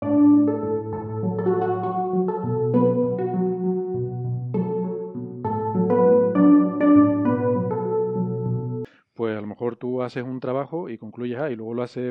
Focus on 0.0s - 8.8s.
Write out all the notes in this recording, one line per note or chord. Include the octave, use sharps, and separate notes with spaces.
A2 D4 D5
A2
A4
A2
A2 A4
F#3
A4
F#4
F#3
F#4
F#3 F#4
F#3
A4
B2
F#3 B3 B4
B2
F#4
F#3
F#3
B2
B2
F#3 A4
F#3
B2
A2 A4
F#3
B3 B4
A2
F#3 D4 D5
F#3
D4 D5
A2
B2 B3 B4
F#3
A4
B2
F#3
B2